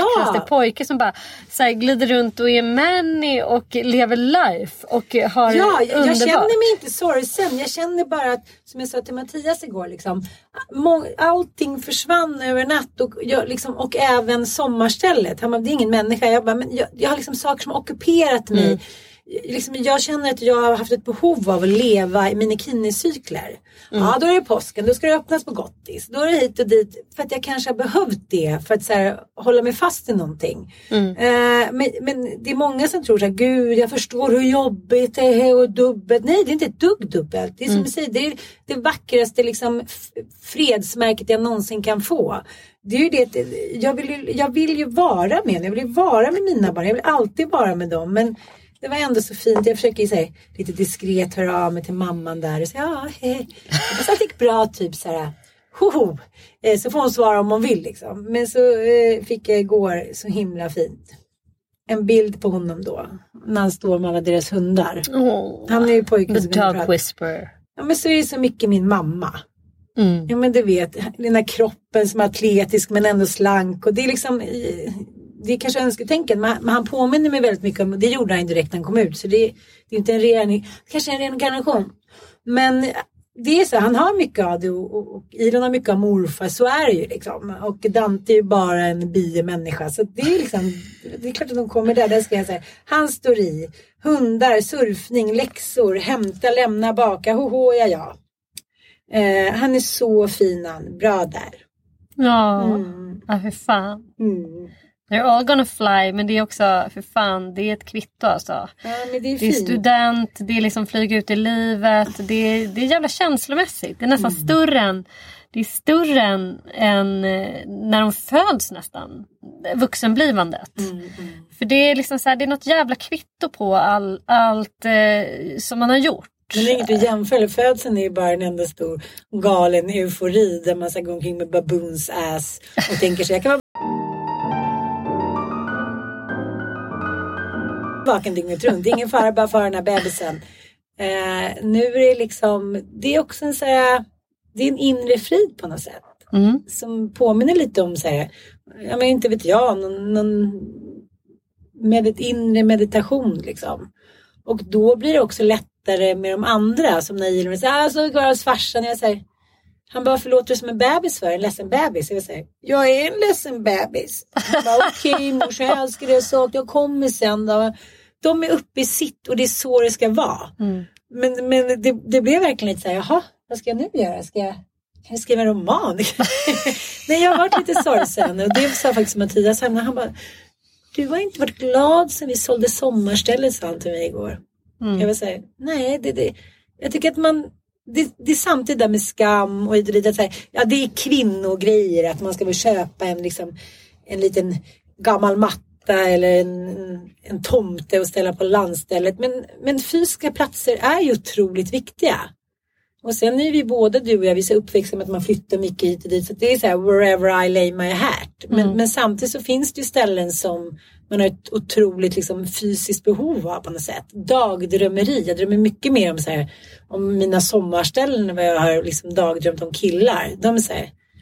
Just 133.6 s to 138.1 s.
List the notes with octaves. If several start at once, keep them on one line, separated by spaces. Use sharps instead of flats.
A#5
D#2 D#3 G3 A5
A5
A#5
F#1 F#2 D3 A3 A5
G5
A5
F#1 F#2 D#3 G3 D4 A5
A#5
D6
D#6
A#1 A2 A3 C4 F#6
A1 A2 F#3 C4 D#4 G6
F#6
D#6
F#2 F#3 A3 D#4 D6
D#6
F#6
F#6
G6
A#1 A2 F#3 C4 D#4 F#6
D#6
D6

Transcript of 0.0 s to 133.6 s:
vackraste pojke som bara så här, glider runt och är manny och lever life. Och har Ja, jag, jag underbart. känner mig inte sorgsen. Jag känner bara att, som jag sa till Mattias igår, liksom, må, allting försvann över natt och, jag, liksom, och även sommarstället. Han bara, det är ingen människa. Jag, bara, men jag, jag har liksom saker som har ockuperat mig. Mm. Liksom, jag känner att jag har haft ett behov av att leva i minikinicykler. Mm. Ja, då är det påsken, då ska det öppnas på gottis. Då är det hit och dit. För att jag kanske har behövt det för att så här, hålla mig fast i någonting. Mm. Eh, men, men det är många som tror så här, gud jag förstår hur jobbigt det är och dubbelt. Nej, det är inte ett dugg dubbelt. Det är som Mm. säger, det är det vackraste liksom, fredsmärket jag någonsin kan få. Det är ju det, att jag vill ju, jag vill ju vara med Jag vill ju vara med mina barn. Jag vill alltid vara med dem. Men det var ändå så fint. Jag försöker ju säga lite diskret höra av mig till mamman där och säga ja, hej. Jag att det gick bra, typ så här. Hoho. Eh, Så får hon svara om hon vill liksom. Men så eh, fick jag igår så himla fint. En bild på honom då. När han står med alla deras hundar. Åh, Han är ju pojken som dog whisperer. Ja men så är det så mycket min mamma. Mm. Ja men du vet, den här kroppen som är atletisk men ändå slank. Och det är liksom, eh, det är kanske önsketänken. Men han påminner mig väldigt mycket om, det gjorde han direkt när han kom ut. Så det, det är inte en ren, kanske en reinkarnation. Men det är så, han har mycket av det och, och, och Elon har mycket av morfar, så är det ju liksom. Och Dante är ju bara en biomänniska. Så det är liksom, det är klart att de kommer där, där ska jag säga. Han står i, hundar, surfning, läxor, hämta, lämna, baka, hoho, ja ja. Eh, han är så fin han, bra där. Ja, Mm. ja för fan. Mm. They're all gonna fly men det är också, för fan, det är ett kvitto alltså. Ja, det är Det är student, det är liksom flyga ut i livet. Det är, det är jävla känslomässigt. Det är nästan Mm. större än det är större än, än eh, när de föds nästan. Vuxenblivandet. Mm, För det är liksom så här, det är något jävla kvitto på all, allt eh, som man har gjort. Men det är inget att jämföra. Födseln är ju bara en enda stor galen eufori där man ska gå omkring med baboons ass och tänker sig jag kan